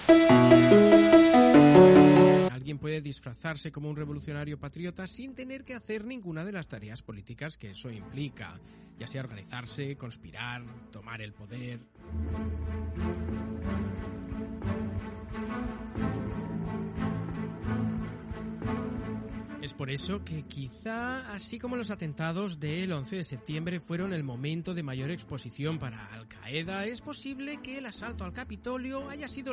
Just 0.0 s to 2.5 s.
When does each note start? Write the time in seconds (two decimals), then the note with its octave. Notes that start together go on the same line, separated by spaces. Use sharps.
0.09 E4
0.29 B2
0.51 E4
0.71 G#3
0.92 E4
1.12 E4
1.34 B3
1.54 D3
1.75 F#3
1.95 D3
2.16 F#3